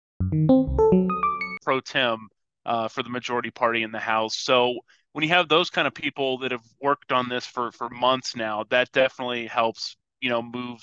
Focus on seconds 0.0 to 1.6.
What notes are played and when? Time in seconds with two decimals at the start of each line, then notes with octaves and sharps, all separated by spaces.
0.20 F#2
0.32 D#3
0.49 C4
0.67 C2
0.79 A4
0.92 F#3
1.10 D#6
1.23 D6
1.41 C#7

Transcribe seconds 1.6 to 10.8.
pro tem uh, for the majority party in the House. So when you have those kind of people that have worked on this for for months now, that definitely helps you know move